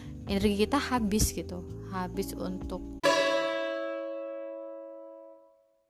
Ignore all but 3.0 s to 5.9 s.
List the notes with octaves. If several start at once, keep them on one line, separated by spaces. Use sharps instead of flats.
E4 C#5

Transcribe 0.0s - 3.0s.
energi kita habis gitu habis untuk